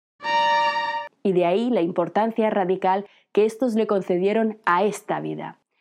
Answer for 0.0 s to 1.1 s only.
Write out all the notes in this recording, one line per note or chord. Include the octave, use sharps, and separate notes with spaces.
D5 A#5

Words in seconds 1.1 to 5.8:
y de ahí la importancia radical que estos le concedieron a esta vida,